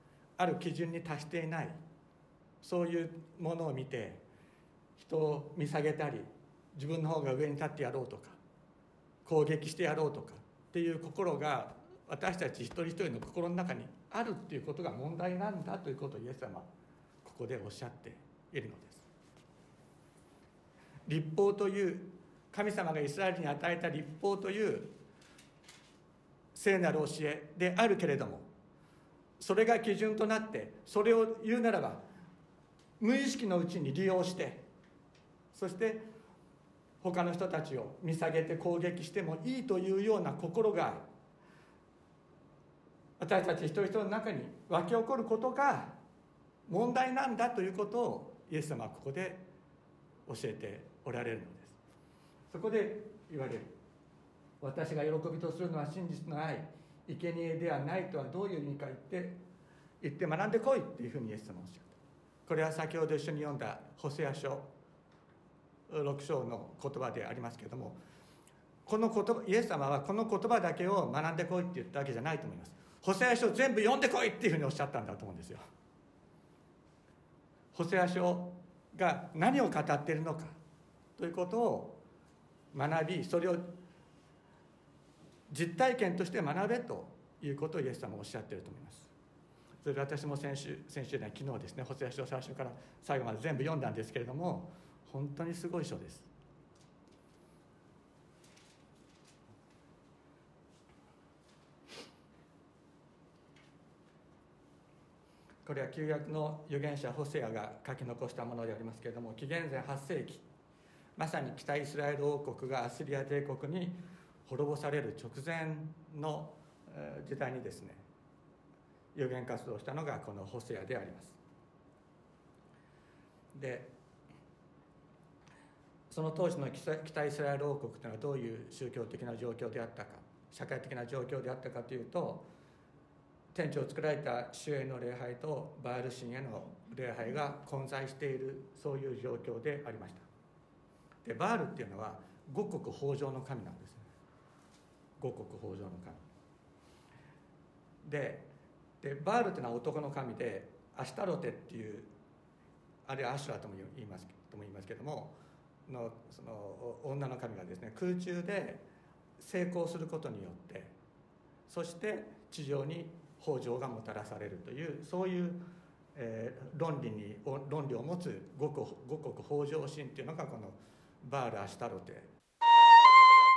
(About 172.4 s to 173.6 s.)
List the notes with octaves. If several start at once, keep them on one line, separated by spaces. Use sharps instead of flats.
A#5
C6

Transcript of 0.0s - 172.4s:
ある基準に達していないそういうものを見て人を見下げたり自分の方が上に立ってやろうとか攻撃してやろうとかっていう心が私たち一人一人の心の中にあるっていうことが問題なんだということをイエス様はここでおっしゃっているのです。立法という神様がイスラエルに与えた立法という聖なる教えであるけれどもそれが基準となってそれを言うならば無意識のうちに利用してそして他の人たちを見下げて攻撃してもいいというような心が私たち一人一人の中に湧き起こることが問題なんだということをイエス様はここで教えておられるのです。そこで言われる。私が喜びとするのは真実の愛生贄ではないとはどういう意味か言って言って学んでこいっていうふうにイエス様はおっしゃった。これは先ほど一緒に読んだホセア書 6章の言葉でありますけれども この言葉イエス様はこの言葉だけを学んでこいって言ったわけじゃないと思います。ホセア書全部読んでこいっていうふうにおっしゃったんだと思うんですよ。ホセア書が何を語っているのかということを学びそれを実体験として学べということをイエス様はおっしゃっていると思います。それで私も先週先週ね昨日ですねホセア書最初から最後まで全部読んだんですけれども本当にすごい書です。これは旧約の預言者ホセアが書き残したものでありますけれども紀元前8世紀 まさに北イスラエル王国がアスリア帝国に滅ぼされる直前の時代にですね予言活動したのがこのホセアであります。でその当時の北イスラエル王国というのはどういう宗教的な状況であったか社会的な状況であったかというと天地を作られた主への礼拝とバール神への礼拝が混在しているそういう状況でありました。でバールっていうのは五穀豊穣の神なんですね。五穀豊穣の神。ででバールっていうのは男の神でアシュタロテっていうあるいはアシュラとも言いますとも言いますけどものその女の神がですね空中で成功することによってそして地上に北条がもたらされるというそういう、えー、論理に論理を持つ五穀五穀北条神っていうのがこのバール・アシュタロテ